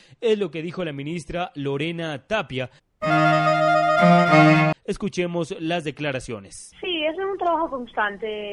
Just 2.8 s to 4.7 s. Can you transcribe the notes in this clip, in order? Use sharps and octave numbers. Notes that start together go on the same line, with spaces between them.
D#3 D#5
F5
D#5
F5
D#5
F5
D#5
F5
D#5
F5
D#5
F5
D#5
F3 F5
D#5
F5
D#5
F5
D#3 D#5
F5
D#5
F5